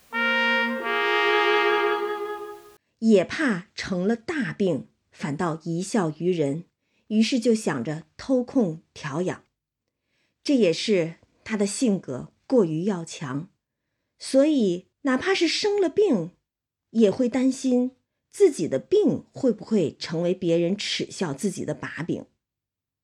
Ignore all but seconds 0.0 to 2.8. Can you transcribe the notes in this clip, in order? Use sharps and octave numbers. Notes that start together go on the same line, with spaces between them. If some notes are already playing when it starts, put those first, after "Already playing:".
A#3 A#4 C5
A#3 F4 G#4